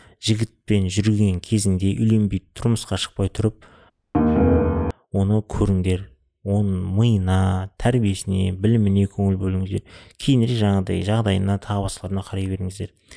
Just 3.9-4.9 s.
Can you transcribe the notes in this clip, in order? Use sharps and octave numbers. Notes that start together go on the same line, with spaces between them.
D#2
F1
F1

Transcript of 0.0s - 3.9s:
жігітпен жүрген кезіңде үйленбей тұрмысқа шықпай тұрып